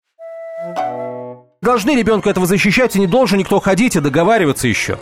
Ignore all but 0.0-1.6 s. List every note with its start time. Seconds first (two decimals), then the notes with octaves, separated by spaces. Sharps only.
0.19 E5
0.60 F3
0.76 B2 D4 F#5 G5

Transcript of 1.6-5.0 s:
должны ребенку этого защищать, и не должен никто ходить и договариваться еще.